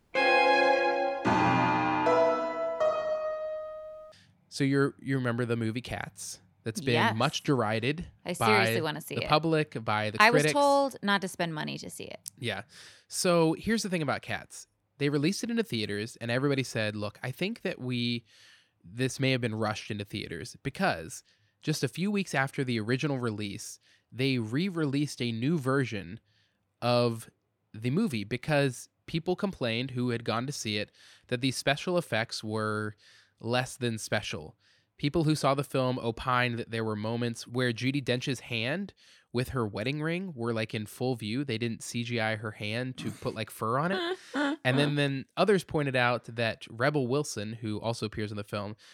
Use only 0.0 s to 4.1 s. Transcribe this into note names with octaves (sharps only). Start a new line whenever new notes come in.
C#4 F4 B4 C5 G5 G#5
B1 F2
B4 E5
D#5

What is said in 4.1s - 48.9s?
So you're you remember the movie Cats? That's been Yes. much derided. I seriously wanna see the it. public, by the I was told not to spend money to see it. Yeah. So here's the thing about Cats. They released it into theaters, and everybody said, "Look, I think that we this may have been rushed into theaters because just a few weeks after the original release, they re-released a new version of the movie because people complained who had gone to see it that the special effects were less than special. People who saw the film opined that there were moments where Judi Dench's hand with her wedding ring were like in full view. They didn't CGI her hand to put like fur on it. And then then others pointed out that Rebel Wilson, who also appears in the film,